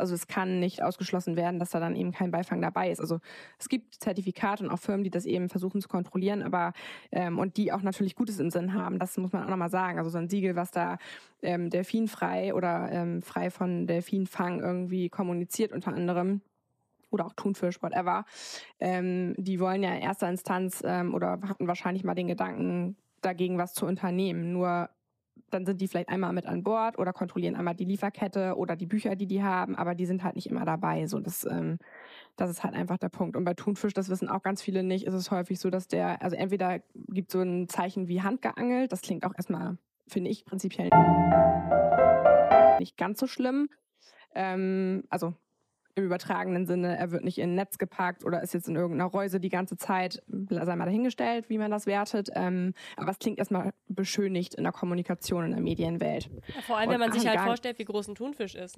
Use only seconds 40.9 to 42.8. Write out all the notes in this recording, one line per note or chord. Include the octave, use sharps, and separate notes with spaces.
E2 D3 F3 F5 A5
E5 G5
D5 F5
F5
C5 E5
D5 F5
E5 G5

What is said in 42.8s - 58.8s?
nicht ganz so schlimm. Ähm, also im übertragenen Sinne, er wird nicht in ein Netz gepackt oder ist jetzt in irgendeiner Reuse die ganze Zeit, sei mal dahingestellt, wie man das wertet. Ähm, aber es klingt erstmal beschönigt in der Kommunikation in der Medienwelt. Ja, vor allem, Und wenn man sich halt vorstellt, wie groß ein Thunfisch ist.